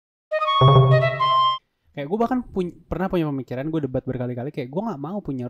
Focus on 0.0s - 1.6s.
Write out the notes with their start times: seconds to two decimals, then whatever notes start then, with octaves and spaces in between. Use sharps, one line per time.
0.32 D#5
0.40 D#6
0.46 C#6
0.61 C3
0.68 C#3
0.75 C3
0.91 D#5
1.01 E5
1.20 C6